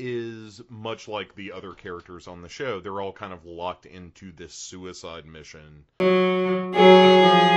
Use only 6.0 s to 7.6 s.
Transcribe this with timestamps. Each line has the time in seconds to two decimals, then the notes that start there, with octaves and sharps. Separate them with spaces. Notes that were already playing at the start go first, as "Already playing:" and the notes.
Already playing: F#3
6.75 F#3 G#4
7.20 F3